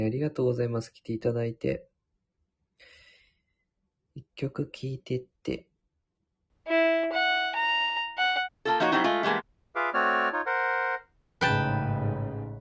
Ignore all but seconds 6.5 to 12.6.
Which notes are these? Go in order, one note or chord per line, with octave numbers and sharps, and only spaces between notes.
E4
F#5
A#5
F#5
A#3 F4 A4
F3 A#3 D#4 F#4 C#5
F#3 G3 A3 C4 D#4 E4
G#3 A3 F4
E3 G3 G#3 A#3 B3
F4 G#4 B4 E5 F5 D6
A3 C4 F#4 C#5 D5 F6
D#4 F4 C#5
A#4 C5 F#5
A1 G#2 C#3 B4 G5 A5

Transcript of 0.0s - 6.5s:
ありがとうございます。来ていただいて。一曲聴いてって。